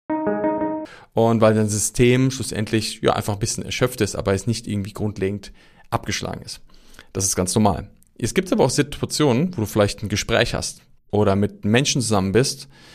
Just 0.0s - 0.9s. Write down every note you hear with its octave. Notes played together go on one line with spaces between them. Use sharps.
D#4
G#3
D#4
D#4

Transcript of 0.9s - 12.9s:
und weil dein System schlussendlich ja einfach ein bisschen erschöpft ist, aber es nicht irgendwie grundlegend abgeschlagen ist. Das ist ganz normal. Es gibt aber auch Situationen, wo du vielleicht ein Gespräch hast oder mit Menschen zusammen bist